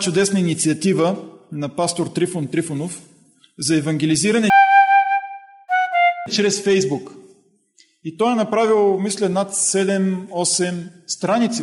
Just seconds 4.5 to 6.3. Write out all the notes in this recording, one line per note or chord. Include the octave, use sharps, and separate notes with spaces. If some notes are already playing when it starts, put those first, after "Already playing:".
Already playing: G5
F#5
F5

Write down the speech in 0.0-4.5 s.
чудесна инициатива на пастор Трифон Трифонов за евангелизиране